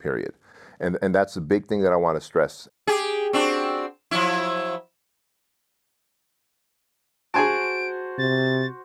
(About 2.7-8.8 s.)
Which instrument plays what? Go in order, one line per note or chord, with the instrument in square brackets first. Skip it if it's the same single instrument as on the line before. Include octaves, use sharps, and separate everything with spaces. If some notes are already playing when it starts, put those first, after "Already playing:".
[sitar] G4 G#4
C4 D4 F#4
F3 F#3 E4
[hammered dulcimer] F#4 C5 [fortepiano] G#4 G#5 A5 [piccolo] D7
[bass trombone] C3 [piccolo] A6